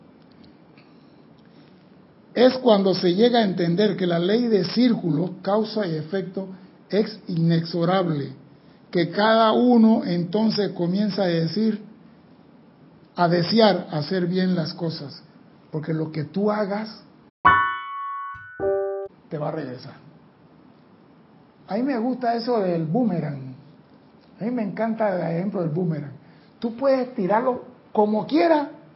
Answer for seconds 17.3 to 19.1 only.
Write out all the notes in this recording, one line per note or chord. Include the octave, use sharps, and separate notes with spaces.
B5 C#6 E6 F#6 A6
G4 D5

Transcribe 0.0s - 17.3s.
Es cuando se llega a entender que la ley de círculo, causa y efecto, es inexorable, que cada uno entonces comienza a decir, a desear hacer bien las cosas, porque lo que tú hagas